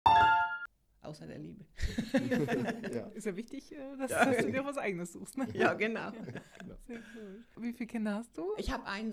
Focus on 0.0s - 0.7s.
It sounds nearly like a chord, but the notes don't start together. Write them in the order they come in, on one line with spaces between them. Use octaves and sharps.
A5 F5 G#6 F6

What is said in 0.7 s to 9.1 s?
außer der Liebe. ja. Ist ja wichtig, äh, dass, ja. dass, du dir was Eigenes suchst. Ne? Ja, genau. Genau. Sehr cool. Wie viele Kinder hast du? Ich habe einen